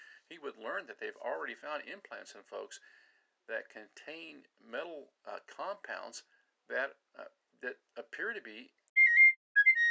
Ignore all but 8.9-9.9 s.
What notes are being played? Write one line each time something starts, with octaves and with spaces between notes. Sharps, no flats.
C7
A#6
C7
G#6
C7
A#6